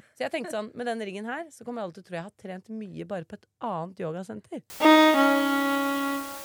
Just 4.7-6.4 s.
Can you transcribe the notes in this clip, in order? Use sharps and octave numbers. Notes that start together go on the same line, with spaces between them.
D#4
C#4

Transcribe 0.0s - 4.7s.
Så jeg tenkte sånn, med denne ringen her, så kommer alle til å tro jeg har trent mye bare på et annet yogasenter.